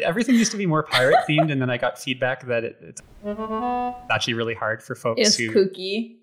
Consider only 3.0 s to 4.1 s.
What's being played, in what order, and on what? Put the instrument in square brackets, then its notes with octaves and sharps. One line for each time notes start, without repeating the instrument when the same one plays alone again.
[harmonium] G#3
A3
A3
B3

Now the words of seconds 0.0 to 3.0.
Everything used to be more pirate themed, and then I got feedback that it, it's